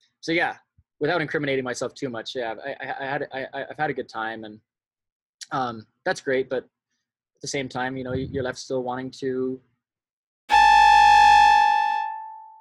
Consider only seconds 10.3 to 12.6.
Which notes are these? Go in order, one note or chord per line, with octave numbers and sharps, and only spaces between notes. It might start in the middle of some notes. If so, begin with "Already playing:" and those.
G#5 A5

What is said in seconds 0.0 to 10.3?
so yeah, without incriminating myself too much, yeah, I, I, I had I, I've had a good time, and um, that's great. But at the same time, you know, you're left still wanting to